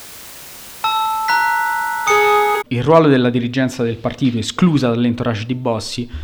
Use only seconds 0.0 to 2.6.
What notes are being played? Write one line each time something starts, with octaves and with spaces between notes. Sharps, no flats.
A5 E6
A#5 F#6 B6
G#4 D#6 C#7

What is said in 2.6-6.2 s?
Il ruolo della dirigenza del partito, esclusa dall'entourage di Bossi,